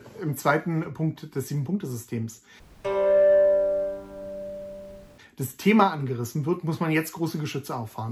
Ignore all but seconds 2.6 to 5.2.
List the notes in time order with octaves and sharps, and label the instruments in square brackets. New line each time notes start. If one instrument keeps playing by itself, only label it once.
[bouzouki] G3 D4 C5